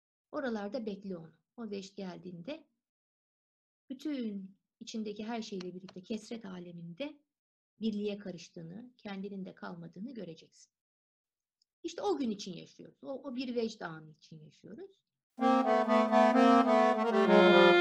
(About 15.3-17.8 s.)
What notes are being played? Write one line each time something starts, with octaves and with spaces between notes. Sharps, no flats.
A#3 C4
A3 B3
A3 B3
A3 B3
A#3 C4
A3 B3
A3
A#3
G3 A3
F#3 G#3 F4
G#3
F3 G3